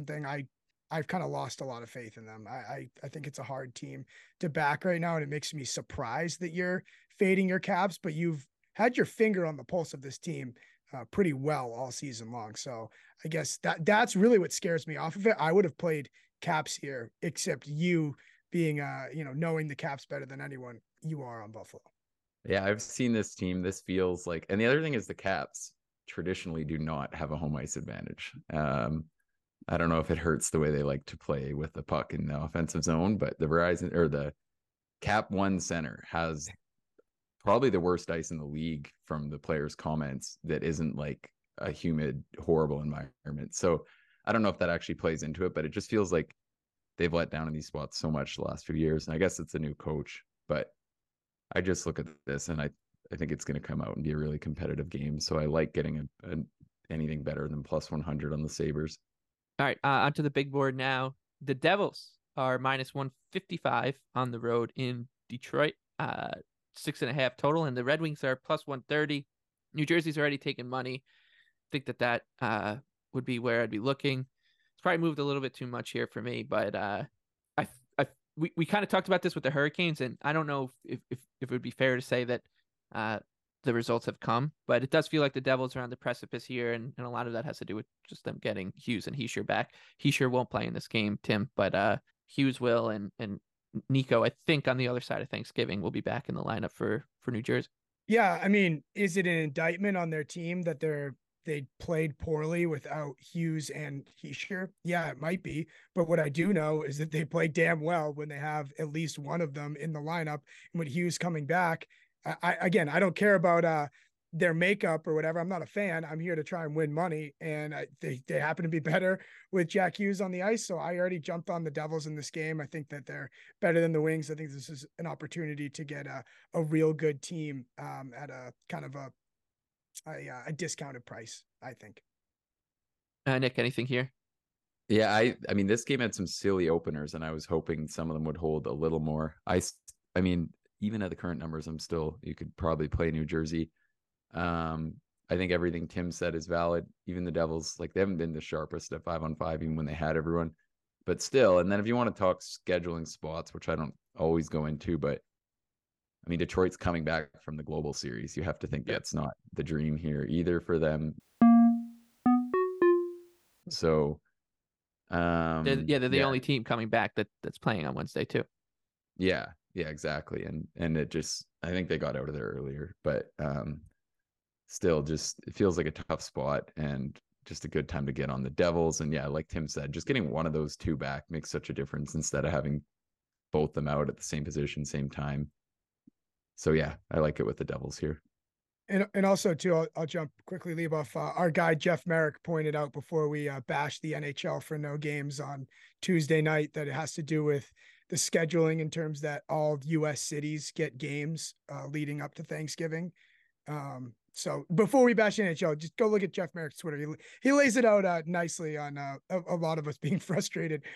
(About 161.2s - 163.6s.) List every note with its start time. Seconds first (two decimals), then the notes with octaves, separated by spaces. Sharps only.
161.42 A#3
162.26 B3
162.54 F#4
162.82 F4